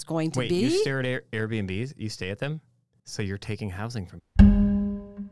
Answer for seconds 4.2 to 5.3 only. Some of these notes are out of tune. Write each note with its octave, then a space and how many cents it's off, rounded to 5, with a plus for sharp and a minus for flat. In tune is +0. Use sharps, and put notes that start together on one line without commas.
G#3 -45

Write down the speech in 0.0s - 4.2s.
going to Wait, be. you stare at Air- Airbnbs? You stay at them? So you're taking housing from